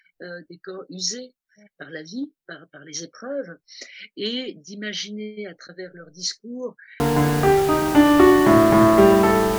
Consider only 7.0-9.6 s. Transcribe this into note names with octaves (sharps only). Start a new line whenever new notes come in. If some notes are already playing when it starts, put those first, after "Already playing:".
Already playing: D3 A#3
D3
G4
D#4
D4
F#4
A2
A2
G3
A4